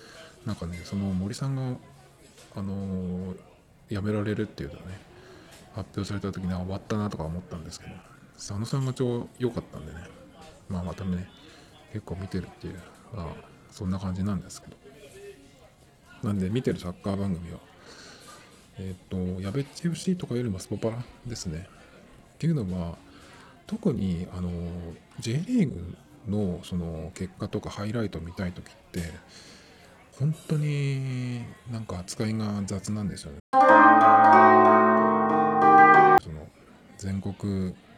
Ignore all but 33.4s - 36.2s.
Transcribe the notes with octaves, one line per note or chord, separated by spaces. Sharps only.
C4
D4
A2 D#4
A2
D#4
A2 F#4
A2
D#3
D#3
D#3 G4
G4
D#3 F#4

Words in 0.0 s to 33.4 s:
なんかねその森さんがあの辞められるっていうのはね発表された時に終わったなとか思ったんですけど佐野さんが超良かったんでねまあまたね結構見てるっていうまあそんな感じなんですけど。なんで見てるサッカー番組は えっ、ー、とやべっち FC とかよりもスポパラですね。っていうのは特にあの J リーグ のその結果とかハイライト見たい時って本当になんか扱いが雑なんですよね。